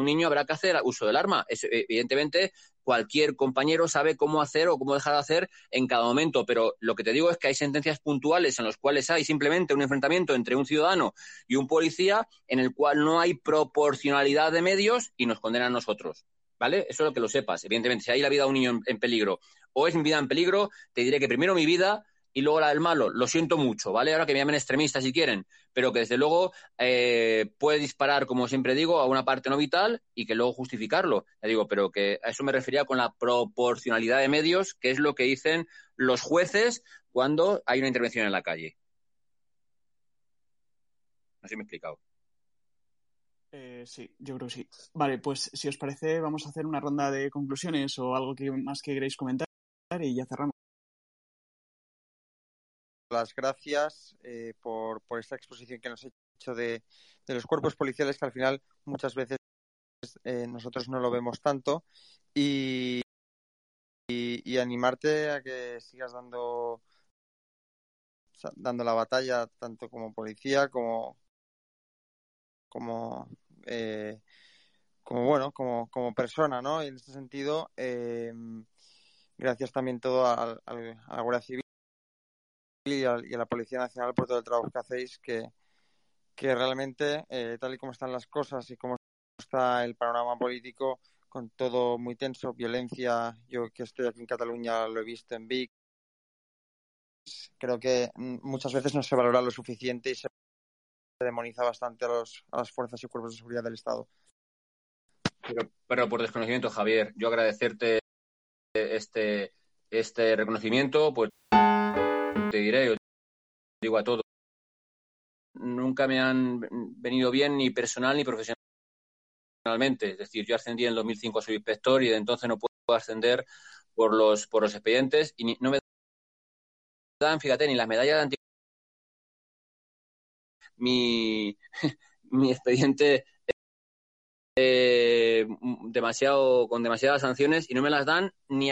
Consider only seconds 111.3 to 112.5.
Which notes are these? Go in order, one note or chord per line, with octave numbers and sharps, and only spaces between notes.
G#3 F#5 A5
D4 G#4 B4
G#3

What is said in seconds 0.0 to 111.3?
un niño, habrá que hacer uso del arma. Es, evidentemente, cualquier compañero sabe cómo hacer o cómo dejar de hacer en cada momento, pero lo que te digo es que hay sentencias puntuales en las cuales hay simplemente un enfrentamiento entre un ciudadano y un policía en el cual no hay proporcionalidad de medios y nos condenan a nosotros. ¿Vale? Eso es lo que lo sepas. Evidentemente, si hay la vida de un niño en peligro o es mi vida en peligro, te diré que primero mi vida y luego la del malo, lo siento mucho, ¿vale? Ahora que me llamen extremista si quieren, pero que desde luego eh, puede disparar, como siempre digo, a una parte no vital y que luego justificarlo. Ya digo, pero que a eso me refería con la proporcionalidad de medios, que es lo que dicen los jueces cuando hay una intervención en la calle. No sé si me he explicado. Eh, sí, yo creo que sí. Vale, pues si os parece, vamos a hacer una ronda de conclusiones o algo que más que queréis comentar y ya cerramos las gracias eh, por, por, esta exposición que nos ha hecho de, de, los cuerpos policiales, que al final muchas veces eh, nosotros no lo vemos tanto, y, y, animarte a que sigas dando, dando la batalla tanto como policía como, como, eh, como bueno, como, como persona, ¿no? Y en este sentido, eh, gracias también todo al, al, a la Guardia Civil y a, la Policía Nacional por todo el trabajo que hacéis, que, que realmente, eh, tal y como están las cosas y como está el panorama político, con todo muy tenso, violencia, yo que estoy aquí en Cataluña lo he visto en Vic, creo que muchas veces no se valora lo suficiente y se demoniza bastante a, los, a las fuerzas y cuerpos de seguridad del Estado. Pero, pero por desconocimiento, Javier, yo agradecerte este, este reconocimiento, pues